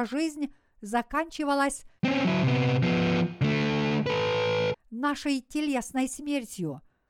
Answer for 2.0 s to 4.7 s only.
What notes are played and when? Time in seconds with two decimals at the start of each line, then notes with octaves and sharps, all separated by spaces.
2.05 C4 C#4
2.25 F#3 E4
2.43 C3 B3
2.83 F3 B3
3.41 D3 A3
4.06 A4 B4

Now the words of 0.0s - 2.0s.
жизнь заканчивалась